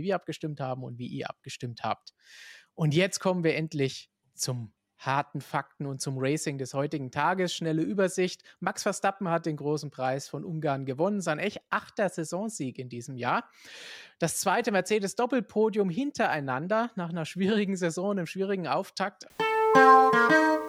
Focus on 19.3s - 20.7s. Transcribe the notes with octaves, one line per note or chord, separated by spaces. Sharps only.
A4
C4
A#3
D#4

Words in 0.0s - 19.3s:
wir abgestimmt haben und wie ihr abgestimmt habt. Und jetzt kommen wir endlich zum harten Fakten und zum Racing des heutigen Tages. Schnelle Übersicht. Max Verstappen hat den großen Preis von Ungarn gewonnen. Sein echt achter Saisonsieg in diesem Jahr. Das zweite Mercedes-Doppelpodium hintereinander nach einer schwierigen Saison, einem schwierigen Auftakt.